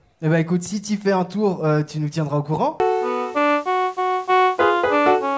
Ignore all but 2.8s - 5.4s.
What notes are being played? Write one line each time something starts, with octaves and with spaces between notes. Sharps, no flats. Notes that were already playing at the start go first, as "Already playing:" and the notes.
Already playing: F#4 A4
B3
D4
F#4
F#4
F#4
F4 G#4 B4
G#4 B4
D4
F#4 A4
C#4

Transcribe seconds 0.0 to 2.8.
Eh ben écoute, si tu fais un tour, euh, tu nous tiendras au courant.